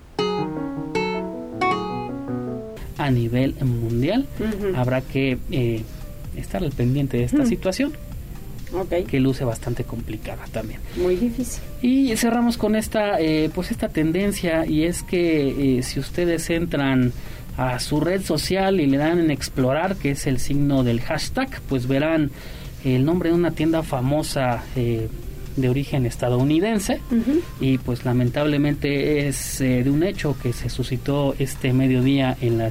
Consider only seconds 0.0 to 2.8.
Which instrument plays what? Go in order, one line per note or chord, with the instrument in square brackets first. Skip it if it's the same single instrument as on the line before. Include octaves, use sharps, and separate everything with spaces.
[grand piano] F#3 [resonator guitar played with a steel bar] G#4
[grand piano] D#3
C#4
D#3
[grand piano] F#3 [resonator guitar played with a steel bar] A4
[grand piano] E4
B3
A2
[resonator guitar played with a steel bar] F#4
[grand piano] F#3 [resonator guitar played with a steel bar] G#4
[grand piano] B2
C#4
B2
A3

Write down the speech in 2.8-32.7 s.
a nivel mundial. Habrá que eh, estar al pendiente de esta situación. que luce bastante complicada también. Muy difícil. Y cerramos con esta, eh, pues esta tendencia y es que si ustedes entran a su red social y le dan en explorar, que es el signo del hashtag, pues verán el nombre de una tienda famosa eh, de origen estadounidense. Y pues lamentablemente es eh, de un hecho que se suscitó este mediodía en la